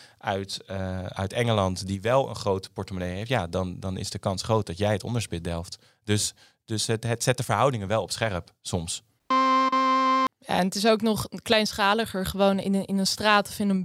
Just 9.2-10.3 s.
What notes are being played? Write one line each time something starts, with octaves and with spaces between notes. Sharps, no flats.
C4
C4